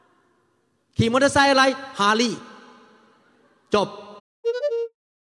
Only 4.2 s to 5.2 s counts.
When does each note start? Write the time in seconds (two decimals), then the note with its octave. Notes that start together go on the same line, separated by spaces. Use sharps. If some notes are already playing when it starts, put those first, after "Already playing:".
4.44 A#4
4.53 B4
4.61 D5
4.69 A#4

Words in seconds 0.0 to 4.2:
ขี่มอเตอร์ไซค์อะไรฮาร์ลีจบ